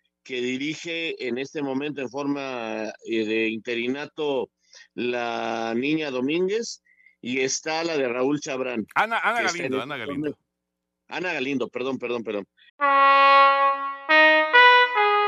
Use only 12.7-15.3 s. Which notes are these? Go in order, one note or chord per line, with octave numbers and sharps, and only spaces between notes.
C#4
D#4
B4
G#4